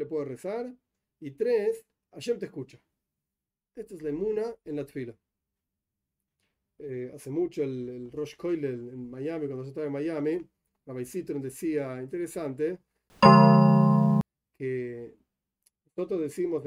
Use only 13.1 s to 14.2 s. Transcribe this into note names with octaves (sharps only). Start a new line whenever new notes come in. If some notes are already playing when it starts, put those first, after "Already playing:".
D3 F3 G#3 C6